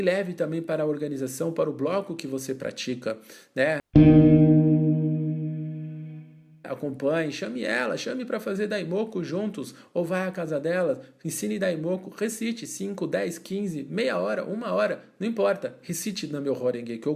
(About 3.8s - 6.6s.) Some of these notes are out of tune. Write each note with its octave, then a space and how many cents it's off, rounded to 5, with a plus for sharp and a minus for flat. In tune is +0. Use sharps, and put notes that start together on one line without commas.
D#3 +0 B3 +0 D4 +25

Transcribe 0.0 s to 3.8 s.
leve também para a organização, para o bloco que você pratica, né?